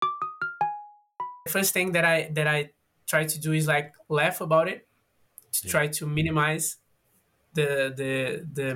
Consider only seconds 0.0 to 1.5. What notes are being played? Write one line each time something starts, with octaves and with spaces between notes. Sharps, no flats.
D6
D#6
F6
G#5
B5